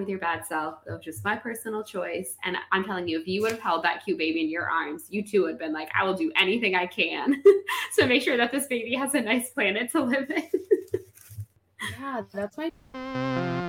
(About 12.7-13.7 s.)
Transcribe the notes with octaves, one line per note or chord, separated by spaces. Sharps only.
C4
C3
F3